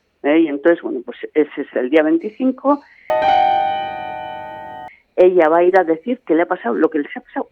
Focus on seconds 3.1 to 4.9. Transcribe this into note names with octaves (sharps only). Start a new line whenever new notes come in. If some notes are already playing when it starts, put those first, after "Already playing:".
Already playing: D#5 F#5 A5
G5
F#5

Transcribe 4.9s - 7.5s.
ella va a ir a decir que le ha pasado lo que les ha pasado